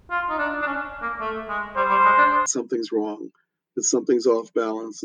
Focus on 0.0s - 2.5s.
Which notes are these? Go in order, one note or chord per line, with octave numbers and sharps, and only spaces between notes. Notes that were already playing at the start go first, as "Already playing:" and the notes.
F4
D#4
D4
D4
C#4
A#3
A3
G#3
G3 C5
G3
G#3
D4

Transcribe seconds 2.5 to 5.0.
something's wrong, that something's off balance,